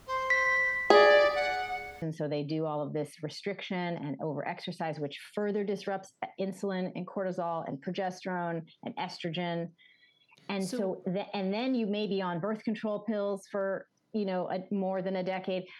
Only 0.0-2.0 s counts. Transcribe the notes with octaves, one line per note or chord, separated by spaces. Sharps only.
C5
B6
G#4 D5
F#5